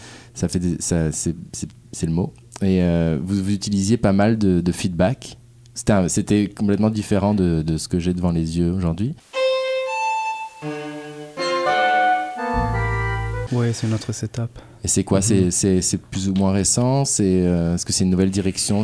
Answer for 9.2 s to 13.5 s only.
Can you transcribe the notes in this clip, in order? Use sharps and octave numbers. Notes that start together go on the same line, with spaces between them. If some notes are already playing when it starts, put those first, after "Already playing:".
C5
A5
D3
C4 F4 C5
G#2 A3 D5 F#5
A#3 B3 A5
A1 E3
G4 A#4 B5
B4